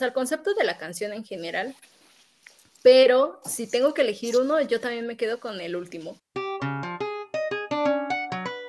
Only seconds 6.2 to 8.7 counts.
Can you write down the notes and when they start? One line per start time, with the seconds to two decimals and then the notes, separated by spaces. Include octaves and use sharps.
6.36 G4
6.62 C#3
6.83 F3
7.00 G#4
7.34 D#5
7.51 G#4
7.71 D4
7.85 C#4
8.10 F#5
8.32 F#3
8.45 B4